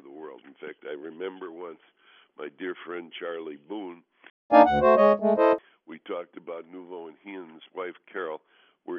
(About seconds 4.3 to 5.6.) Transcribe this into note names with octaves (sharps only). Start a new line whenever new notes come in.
A#3 D4 D#4 D5 F5 G#5
D2 F#5
A3 F#4 C5
G#3 C#5 D#5
G#3 A3
E4 A4 C5 D#5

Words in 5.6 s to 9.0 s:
we talked about Nouveau, and he and his wife Carol were